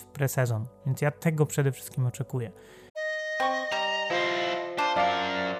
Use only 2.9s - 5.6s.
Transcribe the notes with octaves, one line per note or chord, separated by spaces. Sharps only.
D#5
C4 C#6
G3 A#5
F3 E4 C5
D4 F4 C5
F#2 A#4 D5 F5